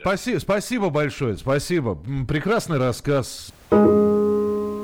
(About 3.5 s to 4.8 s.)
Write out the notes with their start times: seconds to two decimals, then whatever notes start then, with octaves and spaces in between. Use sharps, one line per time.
3.72 G#3
3.85 G#3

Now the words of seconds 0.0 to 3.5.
спасибо, спасибо большое, спасибо. Прекрасный рассказ,